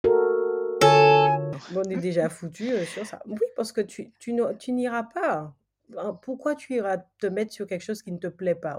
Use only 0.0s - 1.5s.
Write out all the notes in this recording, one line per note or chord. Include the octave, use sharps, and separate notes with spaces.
F#4 A4 A#4
D3 F4 A4 C#5 G#5